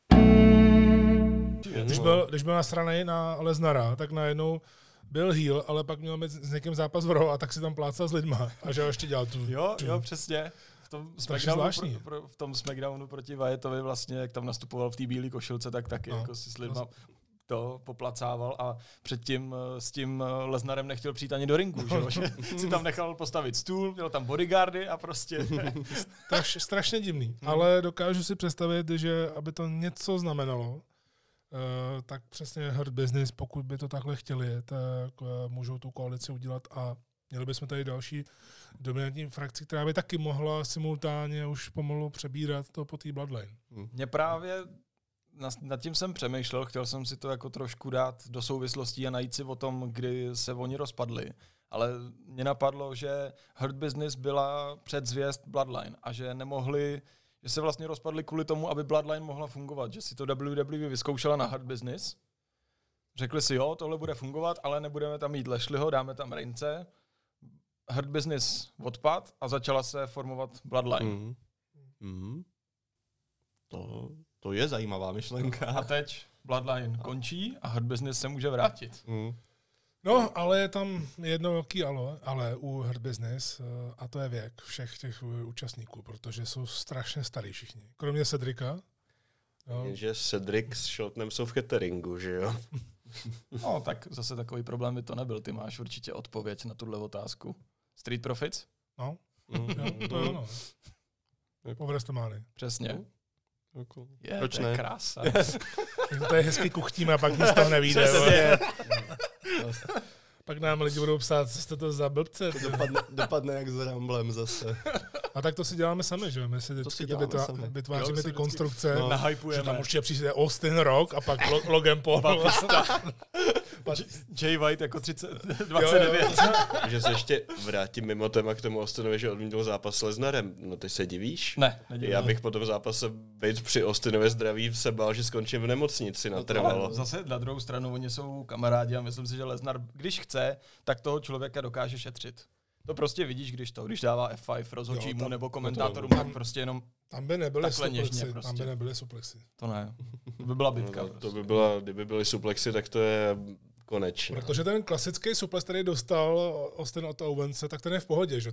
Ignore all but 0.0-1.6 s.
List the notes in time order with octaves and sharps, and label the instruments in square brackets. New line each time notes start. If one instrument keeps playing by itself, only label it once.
[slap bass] B1 [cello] A3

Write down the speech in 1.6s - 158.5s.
Když byl, když byl nasranej na Leznara, tak najednou byl heel, ale pak měl mít s někým zápas v rohu a tak si tam plácal s lidma a že ho ještě dělal tu. Jo, tu. jo, přesně. V tom, Smackdownu, pro, pro, v tom Smackdownu proti Vyattovi vlastně, jak tam nastupoval v té bílé košilce, tak taky no, jako si s lidma to poplacával a předtím eh, s tím eh, Leznarem nechtěl přijít ani do ringu, že, že si tam nechal postavit stůl, měl tam bodyguardy a prostě... Straš, strašně divný, hmm. ale dokážu si představit, že aby to něco znamenalo, tak přesně hard business, pokud by to takhle chtěli, tak uh, můžou tu koalici udělat a měli bychom tady další dominantní frakci, která by taky mohla simultánně už pomalu přebírat to po té Bloodline. Hmm. Mě právě nad tím jsem přemýšlel, chtěl jsem si to jako trošku dát do souvislostí a najít si o tom, kdy se oni rozpadli. Ale mě napadlo, že Hurt Business byla předzvěst Bloodline a že nemohli že se vlastně rozpadli kvůli tomu, aby Bloodline mohla fungovat, že si to WWE vyzkoušela na hard business. Řekli si, jo, tohle bude fungovat, ale nebudeme tam mít Lešliho, dáme tam Reince. Hard business odpad a začala se formovat Bloodline. Mm. Mm. To, to je zajímavá A myšlenka. teď Bloodline končí a Hurt Business se může vrátit. Mm. No, ale je tam jedno velký ale, ale u Hurt Business eh, a to je věk všech těch eh, účastníků, protože jsou strašně starý všichni. Kromě Cedrika. Jo. Jenže Cedric s Sheltonem jsou v cateringu, že jo? No, tak zase takový problém by to nebyl. Ty máš určitě odpověď na tuhle otázku. Street Profits? No, jo, to je ono. Po WrestleMania. Přesně. Jako, Je, Proč to je ne? krása. To je hezky kuchtíme a pak nic z toho nevíde. Pak nám lidi budou psát, co jste to za blbce. ty. dopadne, dopadne jak s Ramblem zase. A tak to si děláme sami, že jo? My si To si to děláme sami. vytváříme Jo, ty konstrukce. no, že tam určitě přijde Austin Rock a pak Lo- Logan Paul. Jay White jako 30, 29. že se ještě vrátím mimo téma k tomu Austinovi, že odmítl zápas s Lesnarem. No ty se divíš? Ne, nedivím. Já bych po tom zápase být při Austinově zdraví se bál, že skončím v nemocnici natrvalo. Ale zase na druhou stranu, oni jsou kamarádi a myslím si, že Lesnar, když chce, tak toho člověka dokáže šetřit. To prostě vidíš, když to, když dává F5 rozhodčímu tam- nebo komentátorům, tak prostě jenom Tam by nebyly Takhle něžně suplexy. prostě. Tam by nebyly suplexy. to ne. To by byla bitka. No, prostě. to by byla, kdyby byly suplexy, tak to je konečně. Protože ten klasický suplex, který dostal Austin od Owense, tak ten je v pohodě, že